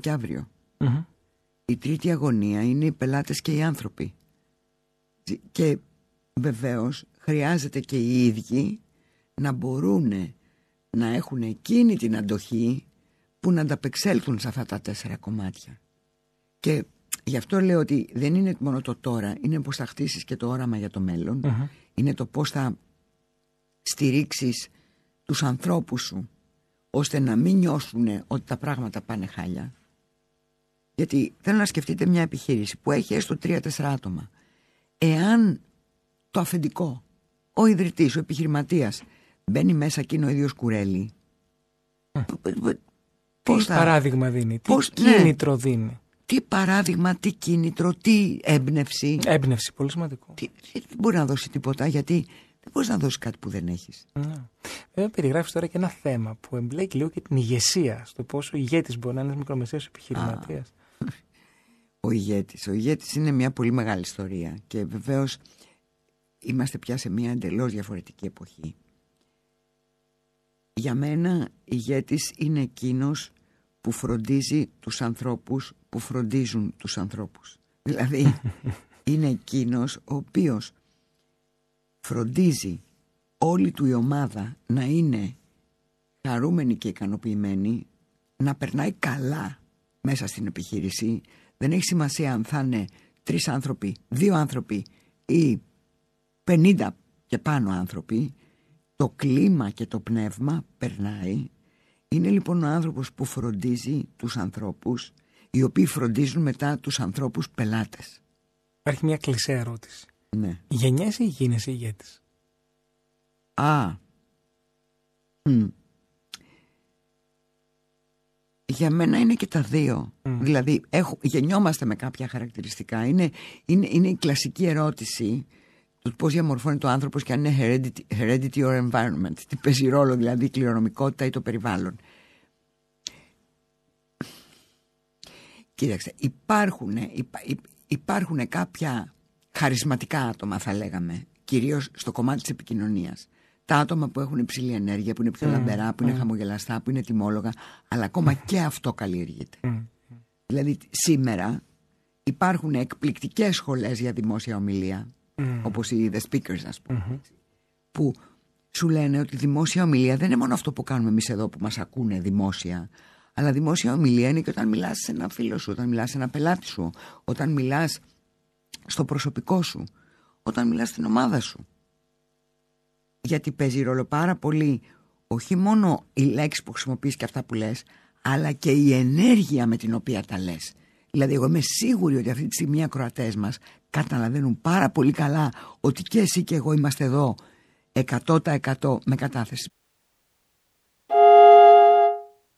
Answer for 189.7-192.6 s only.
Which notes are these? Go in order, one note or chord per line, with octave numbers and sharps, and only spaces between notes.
G#4 F5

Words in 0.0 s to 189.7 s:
κι αύριο. Μμμ. Η τρίτη αγωνία είναι οι πελάτες και οι άνθρωποι. Και βεβαίως χρειάζεται και οι ίδιοι να μπορούν να έχουν εκείνη την αντοχή που να ανταπεξέλθουν σε αυτά τα τέσσερα κομμάτια. Και γι' αυτό λέω ότι δεν είναι μόνο το τώρα, είναι πώς θα χτίσεις και το όραμα για το μέλλον. Μμμ. Είναι το πώς θα στηρίξεις τους ανθρώπους σου ώστε να μην νιώσουν ότι τα πράγματα πάνε χάλια. Γιατί θέλω να σκεφτείτε μια επιχείρηση που έχει έστω 3-4 άτομα. Εάν το αφεντικό, ο ιδρυτής, ο επιχειρηματίας μπαίνει μέσα εκείνο ο ίδιος κουρέλι. Τι Πώς θα, παράδειγμα δίνει, τι πώς- ναι. κίνητρο δίνει; τι παράδειγμα, τι κίνητρο, τι έμπνευση. Έμπνευση, πολύ σημαντικό. Τι, δεν μπορεί να δώσει τίποτα γιατί δεν μπορείς να δώσεις κάτι που δεν έχεις. Ναι. Βέβαια, περιγράφεις τώρα και ένα θέμα που εμπλέκει λίγο και την ηγεσία. Στο πόσο ηγέτης μπορεί να είναι ένας μικρομεσαίος επιχειρηματίας. ο ηγέτης. Ο ηγέτης είναι μια πολύ μεγάλη ιστορία και βεβαίως είμαστε πια σε μια εντελώς διαφορετική εποχή. Για μένα ηγέτης είναι εκείνος που φροντίζει τους ανθρώπους που φροντίζουν τους ανθρώπους. Δηλαδή είναι εκείνος ο οποίος φροντίζει όλη του η ομάδα να είναι χαρούμενη και ικανοποιημένη, να περνάει καλά μέσα στην επιχείρηση. Δεν έχει σημασία αν θα είναι τρεις άνθρωποι, δύο άνθρωποι ή πενήντα και πάνω άνθρωποι. Το κλίμα και το πνεύμα περνάει Είναι λοιπόν ο άνθρωπος που φροντίζει τους ανθρώπους οι οποίοι φροντίζουν μετά τους ανθρώπους πελάτες. Υπάρχει μια κλεισέ ερώτηση. Ναι. Γενιέσαι ή γίνεσαι ηγέτης; Α. Μ. Για μένα είναι και τα δύο. Δηλαδή έχω, γεννιόμαστε με κάποια χαρακτηριστικά. Είναι, είναι, είναι η κλασική ερώτηση του πώς διαμορφώνει το άνθρωπος και αν είναι heredity, heredity or environment. Τι παίζει ρόλο δηλαδή η κληρονομικότητα ή το περιβάλλον. Κοίταξε, υπάρχουν, υπά, υπάρχουν κάποια χαρισματικά άτομα θα λέγαμε, κυρίως στο κομμάτι της επικοινωνίας. Τα άτομα που έχουν υψηλή ενέργεια, που είναι πιο λαμπερά, που είναι χαμογελαστά, που είναι τιμόλογα, αλλά ακόμα και αυτό καλλιεργείται. Δηλαδή σήμερα υπάρχουν εκπληκτικές σχολές για δημόσια ομιλία, όπως οι The Speakers ας πούμε, που σου λένε ότι δημόσια ομιλία δεν είναι μόνο αυτό που κάνουμε εμείς εδώ που μας ακούνε δημόσια, αλλά δημόσια ομιλία είναι και όταν μιλάς σε ένα φίλο σου, όταν μιλάς σε ένα πελάτη σου, όταν μιλάς στο προσωπικό σου, όταν μιλάς στην ομάδα σου. Γιατί παίζει ρόλο πάρα πολύ όχι μόνο η λέξη που χρησιμοποιείς και αυτά που λες, αλλά και η ενέργεια με την οποία τα λες. Δηλαδή εγώ είμαι σίγουρη ότι αυτή τη στιγμή οι ακροατές μας καταλαβαίνουν πάρα πολύ καλά ότι και εσύ και εγώ είμαστε εδώ 100% με κατάθεση